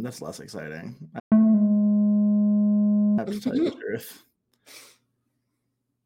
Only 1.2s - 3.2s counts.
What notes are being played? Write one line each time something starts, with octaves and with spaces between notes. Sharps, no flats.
A3
G#3